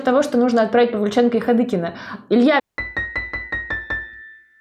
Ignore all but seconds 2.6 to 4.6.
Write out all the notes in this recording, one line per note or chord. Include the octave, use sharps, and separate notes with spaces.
B6
A#6
B6
B6
A#6
A6
A6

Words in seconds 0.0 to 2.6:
того, что нужно отправить Павлюченко и Хадыкина. Илья